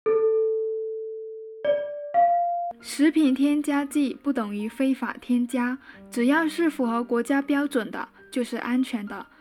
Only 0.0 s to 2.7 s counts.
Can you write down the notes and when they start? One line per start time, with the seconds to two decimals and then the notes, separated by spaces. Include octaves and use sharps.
0.06 A4
1.65 D5
2.14 F5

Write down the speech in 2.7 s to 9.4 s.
食品添加剂不等于非法添加，只要是符合国家标准的，就是安全的。